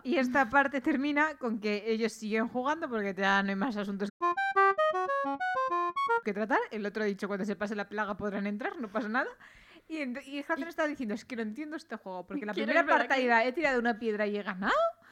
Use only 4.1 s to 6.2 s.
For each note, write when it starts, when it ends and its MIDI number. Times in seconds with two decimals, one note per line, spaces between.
4.21 4.31 65
4.37 4.51 79
4.56 4.71 67
4.78 4.90 75
4.94 5.05 66
5.08 5.24 73
5.25 5.34 61
5.40 5.54 78
5.56 5.68 72
5.71 5.89 65
5.97 6.06 85
6.09 6.17 70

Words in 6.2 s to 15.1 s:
que tratar. El otro ha dicho cuando se pase la plaga podrán entrar, no pasa nada. Y, y Hazen está diciendo, es que no entiendo este juego, porque la primera irme de aquí". partida he tirado una piedra y he ganado.